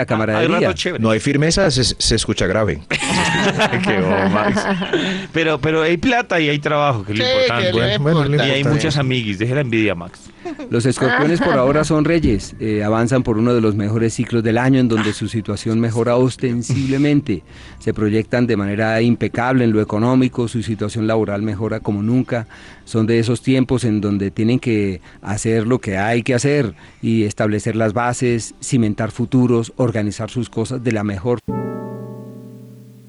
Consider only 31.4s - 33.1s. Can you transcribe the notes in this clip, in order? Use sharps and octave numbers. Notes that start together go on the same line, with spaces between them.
B2 G3 G#3 C#4 A4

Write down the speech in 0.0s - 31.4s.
Hay camaradería. No hay firmeza, se, se escucha grave. Qué. Pero, pero hay plata y hay trabajo, que es lo importante. Bueno, bueno, y hay muchas amiguis. Deje la envidia, Max. Los escorpiones por ahora son reyes, eh, avanzan por uno de los mejores ciclos del año en donde su situación mejora ostensiblemente, se proyectan de manera impecable en lo económico, su situación laboral mejora como nunca, son de esos tiempos en donde tienen que hacer lo que hay que hacer y establecer las bases, cimentar futuros, organizar sus cosas de la mejor